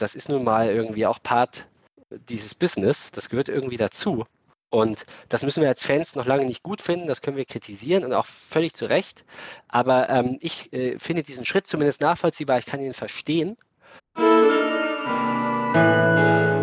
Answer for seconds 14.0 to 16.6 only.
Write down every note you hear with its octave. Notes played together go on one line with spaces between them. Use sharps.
A#3 E4 A4
D4 D#4 F6
C3 A#3 B5
A2 E3 F#6
D4 G#4